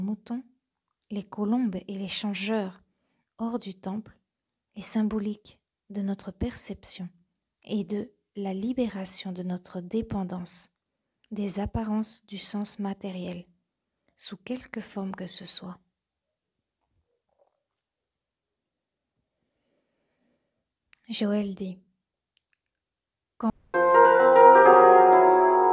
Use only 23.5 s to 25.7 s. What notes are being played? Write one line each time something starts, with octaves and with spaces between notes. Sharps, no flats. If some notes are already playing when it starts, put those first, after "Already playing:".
F3 C5
A#4
B4
C4
A#4
G4
F#3 G#4
E4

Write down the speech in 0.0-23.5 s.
moutons, les colombes et les changeurs hors du temple est symbolique de notre perception et de la libération de notre dépendance des apparences du sens matériel, sous quelque forme que ce soit. Joël dit, Quand